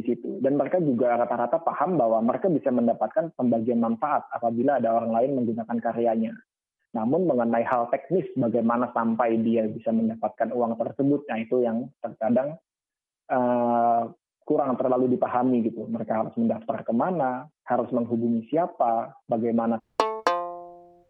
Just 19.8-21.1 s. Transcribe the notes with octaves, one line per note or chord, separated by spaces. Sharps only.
A3
F3